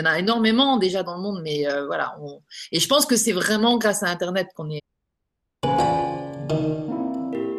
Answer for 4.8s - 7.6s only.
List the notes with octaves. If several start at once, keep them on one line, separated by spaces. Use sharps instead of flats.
C#3 A#3 B4 C5 G#5
F4 D5 G5 A5 B5
D#3
A#3 C4 E4
G4 A#4